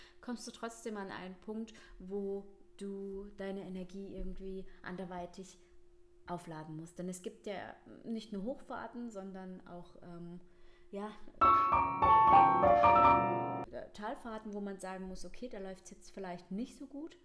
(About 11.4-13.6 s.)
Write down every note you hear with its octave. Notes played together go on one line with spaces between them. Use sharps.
C#6 E6
A#5 D6
A5 C#6
C#6
G5 A#5
D5 F5
A#5 D6
E6
A#5 D6